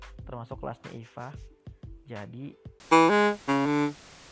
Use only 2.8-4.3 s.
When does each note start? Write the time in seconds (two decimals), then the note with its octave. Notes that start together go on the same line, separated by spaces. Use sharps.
2.92 E3
3.09 G#3
3.48 C#3
3.66 D3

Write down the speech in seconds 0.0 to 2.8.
termasuk kelasnya Iva. Jadi